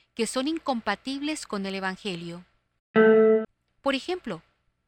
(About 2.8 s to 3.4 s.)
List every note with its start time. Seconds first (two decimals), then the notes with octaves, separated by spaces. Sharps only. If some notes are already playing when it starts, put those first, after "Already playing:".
2.96 A3